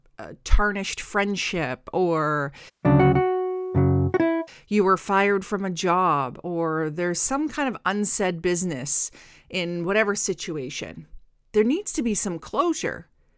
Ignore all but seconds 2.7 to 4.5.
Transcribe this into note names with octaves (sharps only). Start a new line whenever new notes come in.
D2 C#3 F#3 D4
F#4
F#4
F#2 C#3 F#3
F#4
E4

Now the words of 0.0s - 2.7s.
a tarnished friendship, or